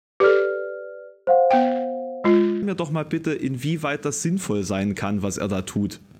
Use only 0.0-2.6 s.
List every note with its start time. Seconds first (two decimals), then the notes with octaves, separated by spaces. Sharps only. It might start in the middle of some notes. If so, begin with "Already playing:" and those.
0.20 G4 A4 B4 D5 F6
1.27 C5 F5 F#5
1.51 B3 G5
2.24 G#3 F4